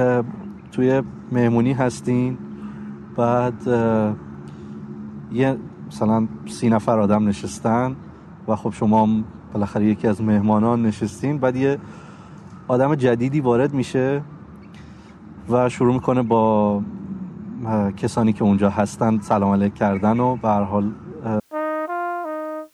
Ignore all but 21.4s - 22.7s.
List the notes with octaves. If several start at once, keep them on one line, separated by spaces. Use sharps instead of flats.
D#4
F4
D#4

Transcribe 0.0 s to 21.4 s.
توی مهمونی هستین بعد یه مثلا سی نفر آدم نشستن و خب شما بالاخره یکی از مهمانان نشستین. بعد یه آدم جدیدی وارد میشه و شروع می‌کنه با کسانی که اونجا هستن سلام علیک کردن و به حال